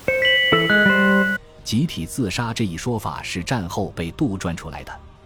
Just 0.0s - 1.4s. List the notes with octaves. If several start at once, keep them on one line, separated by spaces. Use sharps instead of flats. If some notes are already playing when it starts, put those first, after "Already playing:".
C5 C#7
B6 F#7
E3 A4 E6
G#3 F#6
G3 C5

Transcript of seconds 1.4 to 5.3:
集体自杀这一说法是战后被杜撰出来的。